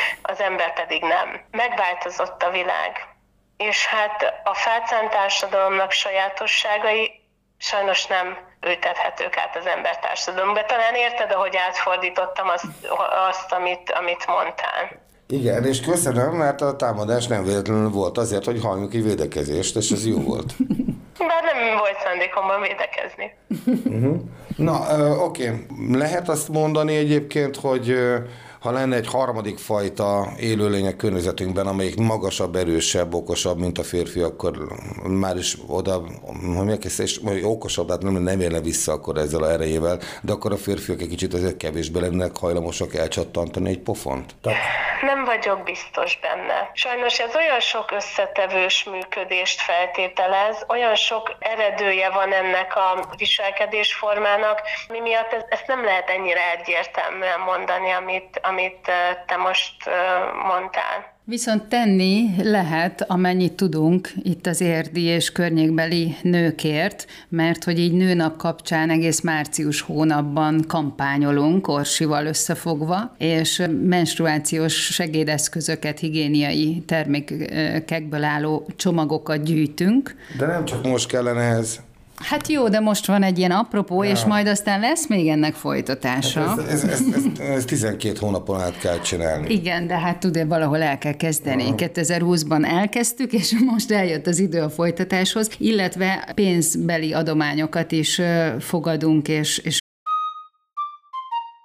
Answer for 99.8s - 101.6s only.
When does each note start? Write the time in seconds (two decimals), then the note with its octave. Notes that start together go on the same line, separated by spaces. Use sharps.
100.06 D#6
100.77 D6
101.13 C6
101.31 A#5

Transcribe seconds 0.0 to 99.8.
az ember pedig nem. Megváltozott a világ. És hát a fácán társadalomnak sajátosságai sajnos nem ültethetők át az embertársadalomba. Talán érted, ahogy átfordítottam azt, azt amit, amit mondtál. Igen, és köszönöm, mert a támadás nem véletlenül volt azért, hogy halljunk ki védekezést, és ez jó volt. Bár nem volt szándékomban védekezni. Uh-huh. Na, oké. Okay. Lehet azt mondani egyébként, hogy ha lenne egy harmadik fajta élőlények környezetünkben, amelyik magasabb, erősebb, okosabb, mint a férfi, akkor már is oda, megkezdés, okosabb, hát nem, nem érne vissza akkor ezzel a erejével, de akkor a férfiak egy kicsit ezért kevésbé lennek hajlamosak elcsattantani egy pofont. Tehát... Nem vagyok biztos benne. Sajnos ez olyan sok összetevős működést feltételez, olyan sok eredője van ennek a viselkedésformának, mi miatt ezt nem lehet ennyire egyértelműen mondani, amit, amit te most mondtál. Viszont tenni lehet, amennyit tudunk itt az érdi és környékbeli nőkért, mert hogy így nőnap kapcsán egész március hónapban kampányolunk, Orsival összefogva, és menstruációs segédeszközöket, higiéniai termékekből álló csomagokat gyűjtünk. De nem csak most kellene ez. Hát jó, de most van egy ilyen apropó, ja. és majd aztán lesz még ennek folytatása. Hát ez, ez, ez, ez, ez 12 hónapon át kell csinálni. Igen, de hát tudja, valahol el kell kezdeni. Uh-huh. 2020-ban elkezdtük, és most eljött az idő a folytatáshoz, illetve pénzbeli adományokat is fogadunk és, és